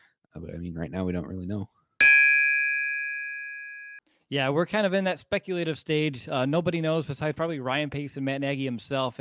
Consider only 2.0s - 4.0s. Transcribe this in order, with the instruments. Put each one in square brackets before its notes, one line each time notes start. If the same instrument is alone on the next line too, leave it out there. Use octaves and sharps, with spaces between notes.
[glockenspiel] G#6 D7 D#7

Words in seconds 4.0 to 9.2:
Yeah, we're kind of in that speculative stage. Uh, nobody knows besides probably Ryan Pace and Matt Nagy himself.